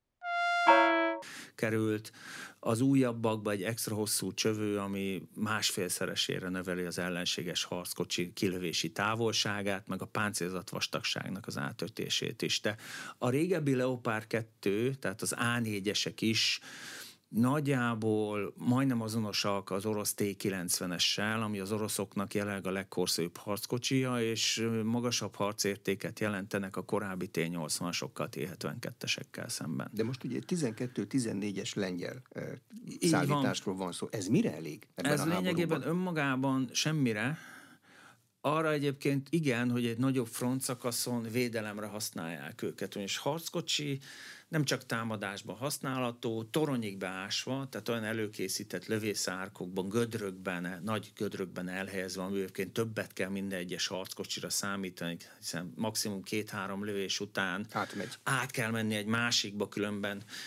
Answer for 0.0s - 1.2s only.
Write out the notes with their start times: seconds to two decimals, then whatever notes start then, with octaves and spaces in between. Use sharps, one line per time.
0.24 F5
0.67 E4 C#5 A#5 C#6